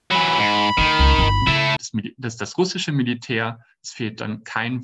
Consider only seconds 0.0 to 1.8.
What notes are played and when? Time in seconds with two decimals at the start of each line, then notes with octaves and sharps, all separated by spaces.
0.11 E3 F#3 B5
0.39 G#2
0.78 D3 D#3 A3
0.99 C#2
1.18 G1 D#4
1.47 C#3 A3 E4